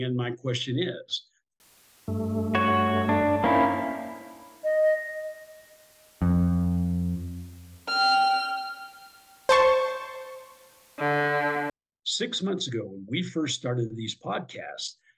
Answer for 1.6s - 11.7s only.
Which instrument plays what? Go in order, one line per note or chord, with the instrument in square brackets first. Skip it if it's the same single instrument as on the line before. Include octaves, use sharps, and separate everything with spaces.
[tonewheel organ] G2 A3
[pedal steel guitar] F#4 C#5
D4
[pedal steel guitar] A#3 C#4 E4 [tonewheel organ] D#4 C5 F5
[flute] D#5
[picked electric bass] F2
[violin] G5 F6
[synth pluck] C5 A5 C#6
[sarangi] D3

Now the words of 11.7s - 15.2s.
six months ago, when we first started these podcasts,